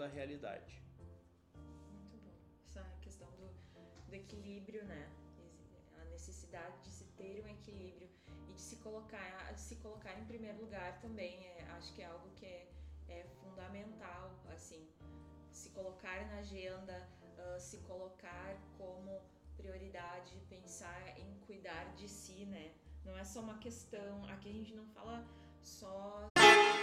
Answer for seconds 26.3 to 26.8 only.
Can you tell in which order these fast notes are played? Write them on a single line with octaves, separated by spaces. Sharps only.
F4 A3 G#4